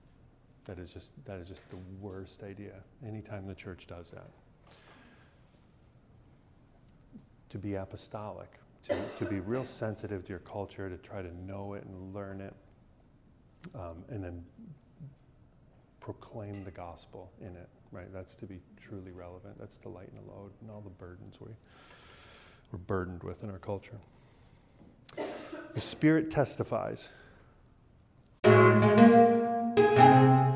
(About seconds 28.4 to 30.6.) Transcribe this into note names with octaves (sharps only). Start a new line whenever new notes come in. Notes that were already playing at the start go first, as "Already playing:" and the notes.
A2 F#3 G#3
G#3
A#3
G#4
C3 C4 G#4